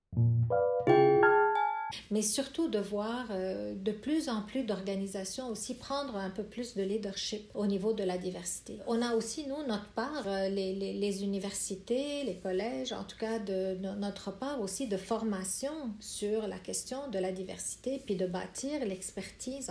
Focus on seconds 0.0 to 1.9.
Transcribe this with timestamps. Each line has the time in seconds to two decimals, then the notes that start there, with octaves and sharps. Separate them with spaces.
0.13 F2 A#2
0.50 B4 D5 F5
0.87 C#3 E4 F4 G#4 G5
1.23 A5 F6 G#6
1.55 G#5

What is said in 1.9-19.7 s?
mais surtout de voir de plus en plus d'organisations aussi prendre un peu plus de leadership au niveau de la diversité. On a aussi, nous, notre part, les, les, universités, les collèges, en tout cas de, notre part aussi de formation sur la question de la diversité, puis de bâtir l'expertise